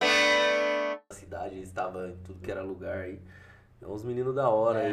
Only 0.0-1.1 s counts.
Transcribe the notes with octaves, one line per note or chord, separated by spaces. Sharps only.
A3 B3 D4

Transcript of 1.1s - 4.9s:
cidade, eles estavam em tudo que era lugar aí. É uns meninos da hora, É,